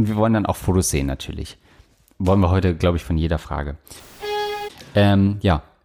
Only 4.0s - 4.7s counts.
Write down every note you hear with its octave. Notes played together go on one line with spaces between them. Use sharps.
G#4